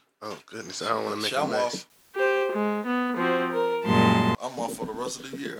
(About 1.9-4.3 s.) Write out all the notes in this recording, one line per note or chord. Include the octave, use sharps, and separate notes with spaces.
G4 C5
G#3
B3
F3 C4 F#4
A#4
F#2 A#2 G3 G#3 A5 C6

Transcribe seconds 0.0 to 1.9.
Oh goodness, I don't want to make Shit, a I'm mess.